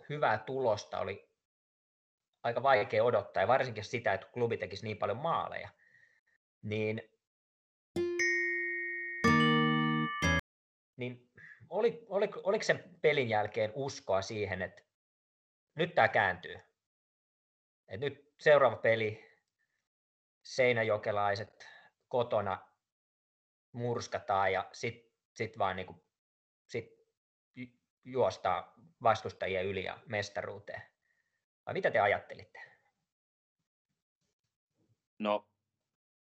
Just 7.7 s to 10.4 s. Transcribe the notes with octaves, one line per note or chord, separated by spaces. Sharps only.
F4
A#6 C7 C#7
D#3 A#3 D6 A6 C#7
F#7
E2 C#4 G#6 C7 G7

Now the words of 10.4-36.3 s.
niin oli, oli, oliko sen pelin jälkeen uskoa siihen, että nyt tämä kääntyy? Et nyt seuraava peli, seinäjokelaiset kotona murskataan ja sitten sit vaan niinku, sit juostaa vastustajia yli ja mestaruuteen. Vai mitä te ajattelitte? No,